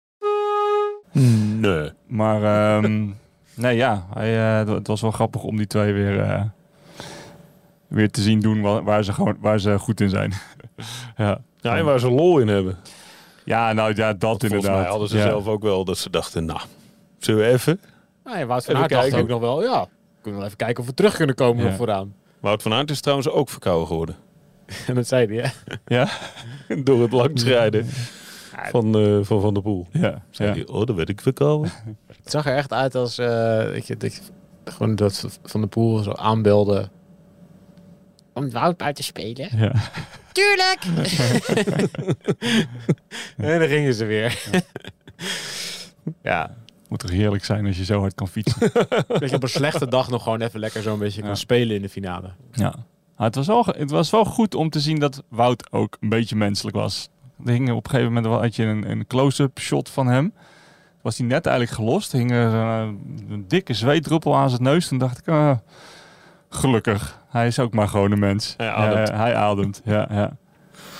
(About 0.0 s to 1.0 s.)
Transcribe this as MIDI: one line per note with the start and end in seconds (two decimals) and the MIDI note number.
0.23 0.93 68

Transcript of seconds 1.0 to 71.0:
Nee. Maar ehm, nee, ja, hij, het was wel grappig om die twee weer, weer te zien doen wa- waar ze, gewoon, waar ze goed in zijn. ja. Ja, en waar ze lol in hebben. ja, nou ja, dat Volgens inderdaad. mij hadden ze ja. zelf ook wel dat ze dachten, nou, zullen we even? Nou ja, Wout van Aert dacht ook nog wel, ja, kunnen we wel even kijken of we terug kunnen komen Ja. nog vooraan. Wout van Aert is trouwens ook verkouden geworden. En dat zei hij, hè? Ja, Door het langsrijden van, eh, van Van der Poel. ja, Zei ja. hij, oh, dan werd ik verkouden. Het zag er echt uit als, eh weet je, dat je gewoon dat Van de Poel zo aanbelde om Wout buiten te spelen. ja. Tuurlijk! en dan gingen ze weer. ja, Moet toch heerlijk zijn als je zo hard kan fietsen. dat je op een slechte dag nog gewoon even lekker zo'n beetje Ja. kan spelen in de finale. ja. Maar het, was wel, het was wel goed om te zien dat Wout ook een beetje menselijk was. Er hing op een gegeven moment wel- had je een, een close-up shot van hem. Was hij net eigenlijk gelost. Er hing er een, een dikke zweetdruppel aan zijn neus. Toen dacht ik, ah, gelukkig. Hij is ook maar gewoon een mens. Hij ademt. Ja, hij ademt, ja, ja.